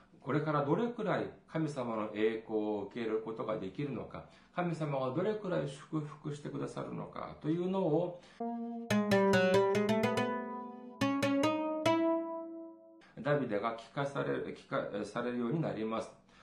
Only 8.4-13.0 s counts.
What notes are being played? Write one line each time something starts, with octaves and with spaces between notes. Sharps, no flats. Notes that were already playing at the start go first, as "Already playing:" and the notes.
Already playing: A#3
G#3
G3
F#3
G3
G#3
A3
B3
B3
C#4
C#4
D#4
E4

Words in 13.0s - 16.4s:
ダビデが聞かされる、聞かされるようになります。